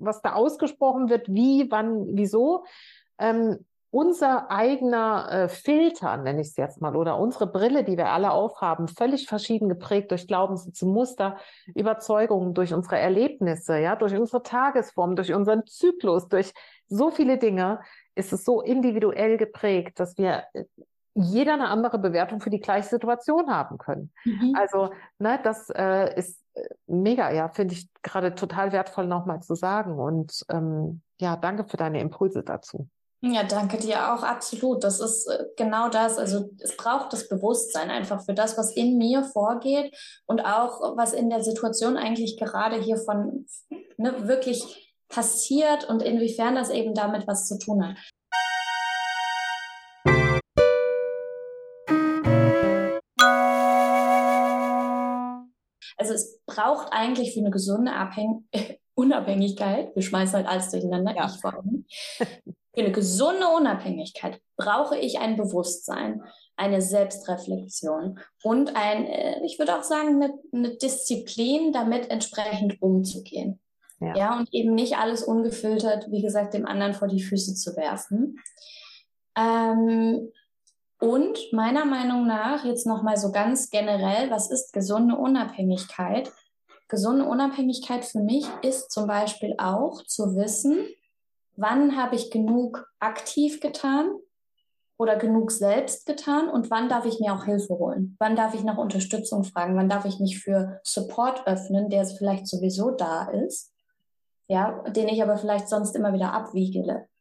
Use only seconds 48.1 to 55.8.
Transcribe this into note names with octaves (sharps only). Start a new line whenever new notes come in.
F#5 A#5 G6
D2 C3 C5 D6 B6
B4 D5
D#4
A#2 C#3 E4 C#5
G3
B3 C#5 E5 F#5 D#6 F#6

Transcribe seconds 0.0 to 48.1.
was da ausgesprochen wird, wie, wann, wieso. Ähm, unser eigener äh, Filter, nenne ich es jetzt mal, oder unsere Brille, die wir alle aufhaben, völlig verschieden geprägt durch Glaubenssätze, Muster, Überzeugungen, durch unsere Erlebnisse, ja, durch unsere Tagesform, durch unseren Zyklus, durch so viele Dinge, ist es so individuell geprägt, dass wir äh, jeder eine andere Bewertung für die gleiche Situation haben können. Mhm. Also, ne, das äh, ist äh, mega, ja, finde ich gerade total wertvoll nochmal zu sagen. Und ähm, ja, danke für deine Impulse dazu. Ja, danke dir auch, absolut. Das ist äh, genau das. Also es braucht das Bewusstsein einfach für das, was in mir vorgeht und auch was in der Situation eigentlich gerade hier von ne, wirklich passiert und inwiefern das eben damit was zu tun hat.